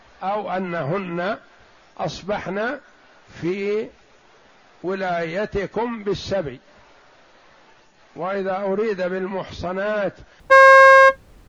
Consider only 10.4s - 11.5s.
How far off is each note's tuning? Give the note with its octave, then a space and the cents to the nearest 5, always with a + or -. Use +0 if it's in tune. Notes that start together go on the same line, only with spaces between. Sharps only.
C5 +45